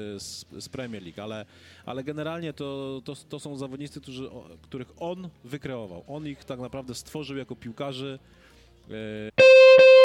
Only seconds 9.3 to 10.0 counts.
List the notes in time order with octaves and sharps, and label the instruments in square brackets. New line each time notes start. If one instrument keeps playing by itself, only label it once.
[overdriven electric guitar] C5
C5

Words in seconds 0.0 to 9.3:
z, z Premier League, ale, ale generalnie to, to, to są zawodnicy, którzy, których on wykreował. On ich tak naprawdę stworzył jako piłkarzy e,